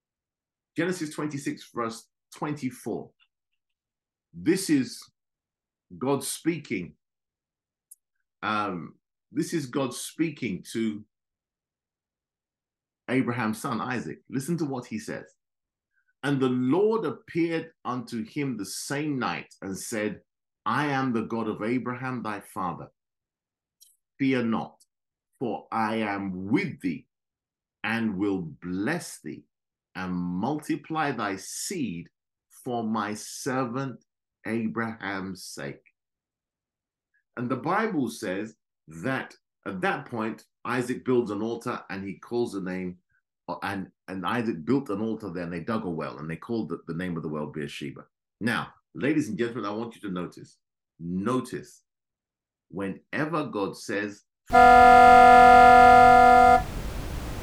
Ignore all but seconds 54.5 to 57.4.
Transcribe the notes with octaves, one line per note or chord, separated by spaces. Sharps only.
B3 F5